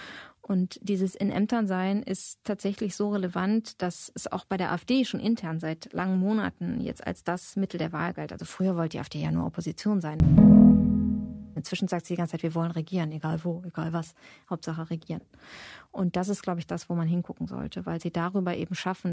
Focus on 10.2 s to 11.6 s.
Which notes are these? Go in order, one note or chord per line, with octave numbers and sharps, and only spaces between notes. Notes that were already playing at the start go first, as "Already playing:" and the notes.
Already playing: E1 E2 D3
G#3 B3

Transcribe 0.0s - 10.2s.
Und dieses in Ämtern sein ist tatsächlich so relevant, dass es auch bei der AfD schon intern seit langen Monaten jetzt als das Mittel der Wahl galt. Also früher wollte die AfD ja nur Opposition sein.